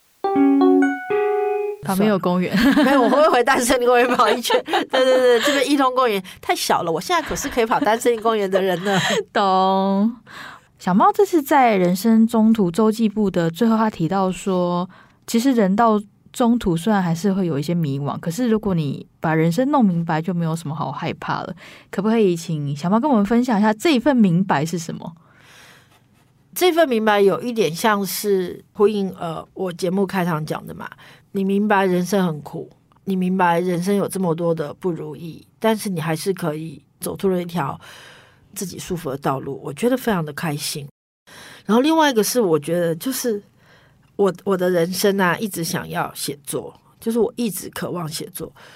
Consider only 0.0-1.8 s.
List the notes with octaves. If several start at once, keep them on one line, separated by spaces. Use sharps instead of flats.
G4
C#4
F#4
F#5
G4 G#4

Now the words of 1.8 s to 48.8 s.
旁边有公园，没有，我会回大安森林公园跑一圈。对对对，这边一通公园太小了，我现在可是可以跑大安森林公园的人呢。懂。小猫这次在人生中途周记部的最后，他提到说，其实人到。中途虽然还是会有一些迷惘，可是如果你把人生弄明白，就没有什么好害怕了。可不可以请小猫跟我们分享一下这一份明白是什么？这份明白有一点像是呼应呃，我节目开场讲的嘛。你明白人生很苦，你明白人生有这么多的不如意，但是你还是可以走出了一条自己舒服的道路，我觉得非常的开心。然后另外一个是，我觉得就是。我我的人生啊，一直想要写作，就是我一直渴望写作，